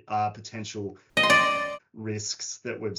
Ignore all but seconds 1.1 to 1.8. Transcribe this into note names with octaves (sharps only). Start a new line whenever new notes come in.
D#5
C6
D5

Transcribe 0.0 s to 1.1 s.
are potential